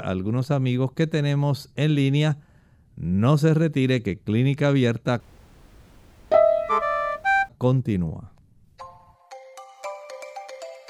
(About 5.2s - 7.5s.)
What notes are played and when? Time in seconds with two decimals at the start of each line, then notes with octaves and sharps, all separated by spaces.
6.32 D#5 E5
6.69 G#3 A4 D6
6.81 D5
7.25 G5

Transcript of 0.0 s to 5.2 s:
algunos amigos que tenemos en línea no se retire que Clínica Abierta